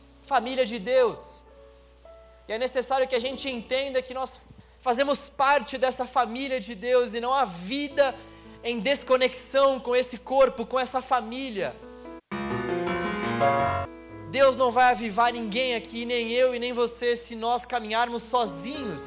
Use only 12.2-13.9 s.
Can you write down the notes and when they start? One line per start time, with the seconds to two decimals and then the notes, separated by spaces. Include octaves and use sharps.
12.32 C#2
12.50 B2
12.69 F3
12.87 B1
13.05 G#3
13.23 A#2
13.40 C#3 C#5 F5
13.59 F#1